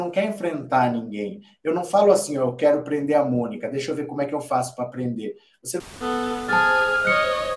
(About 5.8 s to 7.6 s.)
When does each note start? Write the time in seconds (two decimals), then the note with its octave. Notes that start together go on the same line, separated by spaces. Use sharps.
6.01 B3 A4
6.49 G#4 C5 G#5 A5 F6 A6
7.05 C#5 D#5 F#6 C#7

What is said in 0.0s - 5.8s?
não quer enfrentar ninguém. Eu não falo assim, eu quero prender a Mônica, deixa eu ver como é que eu faço para prender. Você